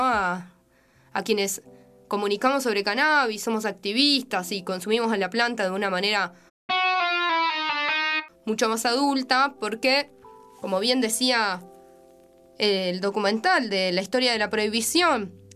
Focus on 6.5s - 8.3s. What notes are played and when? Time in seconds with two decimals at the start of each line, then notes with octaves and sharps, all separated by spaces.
6.70 F#4
7.00 F4
7.29 E4
7.49 D#4
7.69 D4
7.88 D#4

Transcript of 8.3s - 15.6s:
mucho más adulta, porque, como bien decía el documental de la historia de la prohibición,